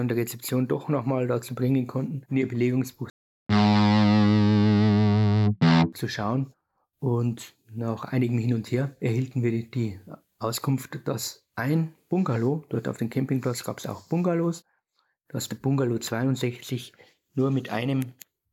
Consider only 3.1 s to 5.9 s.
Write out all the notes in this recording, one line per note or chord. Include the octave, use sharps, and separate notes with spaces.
G#2
E2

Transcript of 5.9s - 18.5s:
zu schauen. Und nach einigem Hin und Her erhielten wir die Auskunft, dass ein Bungalow, dort auf dem Campingplatz gab es auch Bungalows, dass der Bungalow 62 nur mit einem